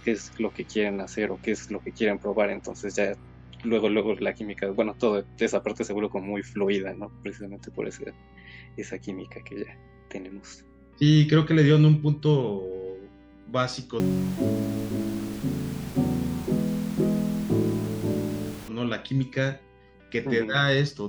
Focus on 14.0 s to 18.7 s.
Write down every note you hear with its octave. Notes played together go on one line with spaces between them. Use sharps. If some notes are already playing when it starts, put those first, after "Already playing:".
Already playing: F#2 C#3 F#3
A2 G#3 C#4 E4
A2 G#3 C#4 E4
E2 C#3 F#3 A3
E2 C#3 F#3 A3
E3 G#3 B3
E3 G#3 B3
A2 E3 G#3 D4 F#4
A2 E3 G#3 D4 F#4